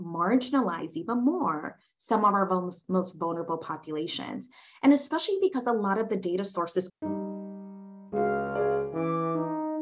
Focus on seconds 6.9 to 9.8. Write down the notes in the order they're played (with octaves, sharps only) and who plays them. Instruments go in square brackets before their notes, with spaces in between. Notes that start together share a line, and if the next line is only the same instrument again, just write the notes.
[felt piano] G3 D#4
[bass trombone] C#2 [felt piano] G#3 F#4 [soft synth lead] F5
[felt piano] F#4 G#4 D5
[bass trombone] E3 [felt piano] C#4 [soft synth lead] D6
[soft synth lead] D#4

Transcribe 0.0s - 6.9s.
marginalize even more some of our most, most vulnerable populations. And especially because a lot of the data sources